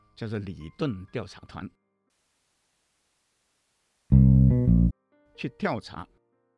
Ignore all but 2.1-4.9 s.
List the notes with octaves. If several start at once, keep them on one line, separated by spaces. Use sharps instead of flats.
C2
B2
A#1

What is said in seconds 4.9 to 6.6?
去调查，